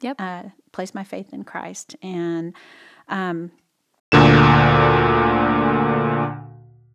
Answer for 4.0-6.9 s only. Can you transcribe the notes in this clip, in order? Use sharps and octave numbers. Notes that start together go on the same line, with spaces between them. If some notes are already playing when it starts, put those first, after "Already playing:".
D2 A#2 D3 E7